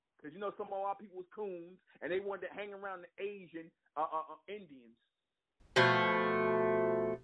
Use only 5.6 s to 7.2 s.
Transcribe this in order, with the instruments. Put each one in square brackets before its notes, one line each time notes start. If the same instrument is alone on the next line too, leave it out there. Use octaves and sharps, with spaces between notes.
[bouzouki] B2 F3 A3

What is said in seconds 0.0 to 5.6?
because you know some of our people was coons, and they wanted to hang around the Asian uh, uh, uh, Indians